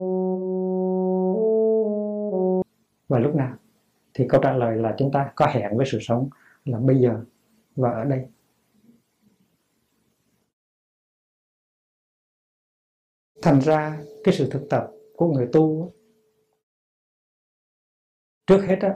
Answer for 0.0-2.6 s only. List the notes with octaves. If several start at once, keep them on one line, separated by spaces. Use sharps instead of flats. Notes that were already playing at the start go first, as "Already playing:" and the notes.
Already playing: F#3
F#3
A3
G#3
F#3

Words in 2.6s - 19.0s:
Và lúc nào? Thì câu trả lời là chúng ta có hẹn với sự sống là bây giờ và ở đây. Thành ra cái sự thực tập của người tu trước hết